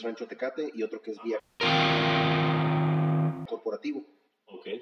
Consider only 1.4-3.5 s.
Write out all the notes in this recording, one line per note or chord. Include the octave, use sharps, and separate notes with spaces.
D#3 C4 F4 A#4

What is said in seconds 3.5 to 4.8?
Corporativo. Okay,